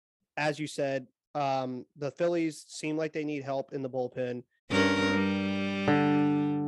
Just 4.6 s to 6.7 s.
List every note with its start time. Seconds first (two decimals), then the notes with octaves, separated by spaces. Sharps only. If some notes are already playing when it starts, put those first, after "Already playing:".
4.71 G2 C#4 A#4
5.14 G3
5.88 D3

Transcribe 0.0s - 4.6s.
as you said, um, the Phillies seem like they need help in the bullpen.